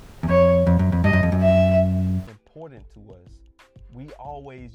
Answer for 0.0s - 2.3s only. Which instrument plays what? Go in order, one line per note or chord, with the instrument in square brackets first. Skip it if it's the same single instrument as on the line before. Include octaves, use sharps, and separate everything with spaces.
[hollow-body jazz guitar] E2
[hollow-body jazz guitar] F2 [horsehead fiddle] C#5
[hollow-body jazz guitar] F2
F#2
F2
[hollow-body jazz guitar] G2 [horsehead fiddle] D#5
[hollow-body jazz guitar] F#2
F2
F#2
[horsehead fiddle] E5